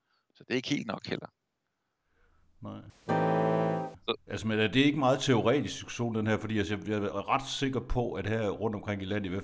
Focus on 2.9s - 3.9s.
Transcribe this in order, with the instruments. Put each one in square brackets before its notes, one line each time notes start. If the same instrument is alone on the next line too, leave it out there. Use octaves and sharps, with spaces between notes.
[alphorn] A2 [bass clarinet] E3 [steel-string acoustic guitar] C4 D#4 G4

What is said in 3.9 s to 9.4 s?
Så. Altså, men er det ikke meget teoretisk diskussion, den her? Fordi altså, jeg er ret sikker på, at her rundt omkring i landet, i hvert